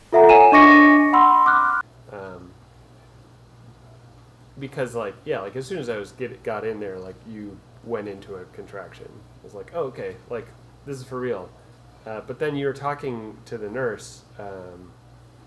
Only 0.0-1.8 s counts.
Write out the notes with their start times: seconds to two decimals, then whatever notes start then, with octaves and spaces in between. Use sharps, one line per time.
0.13 F4 A4 E5 F#5 A#5
0.29 C#5 F#5 G#5 D#7 E7
0.52 D4 D#5 C#6 D6 A#6 C#7
1.13 F#5 B5 C6 E6
1.46 D6 F6 F#6